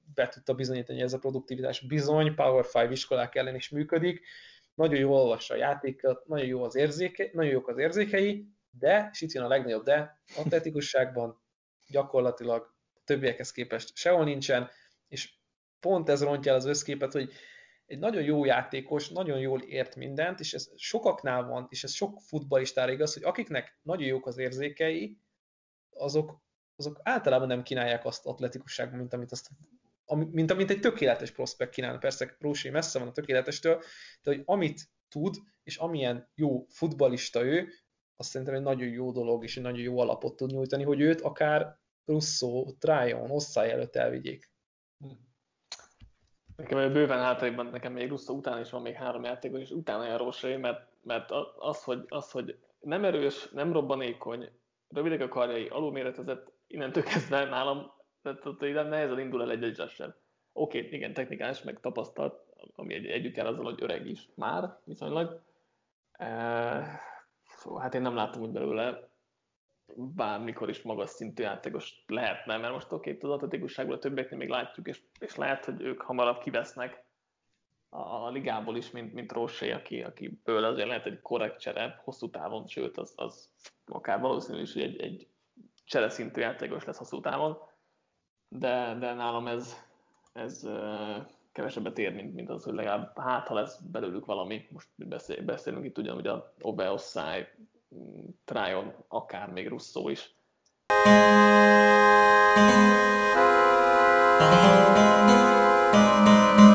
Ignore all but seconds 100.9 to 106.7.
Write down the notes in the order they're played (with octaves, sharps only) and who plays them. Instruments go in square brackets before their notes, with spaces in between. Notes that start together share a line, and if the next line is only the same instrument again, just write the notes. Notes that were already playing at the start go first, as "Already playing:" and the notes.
Already playing: [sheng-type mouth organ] G#4 C5 D#5 G#5
[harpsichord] G#3
G#3
B3
[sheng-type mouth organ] C4 F4 G#4 B4
[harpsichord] D#3
F3
G3
G#3
B3
[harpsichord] G#3 [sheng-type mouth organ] C4 D#4 B4 D5
[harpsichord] G#3
G#3